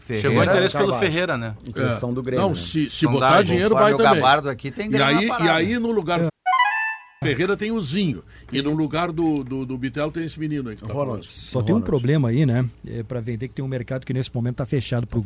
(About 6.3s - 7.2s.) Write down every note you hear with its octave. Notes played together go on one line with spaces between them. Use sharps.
F#5
C6
B5
G#5
A5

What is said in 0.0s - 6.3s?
Ferreira, Chegou o interesse pelo Ferreira, né? Intenção do Grêmio. Não, né? se, se botar dá, dinheiro vai também. Gabardo aqui tem e aí, e aí no lugar do é.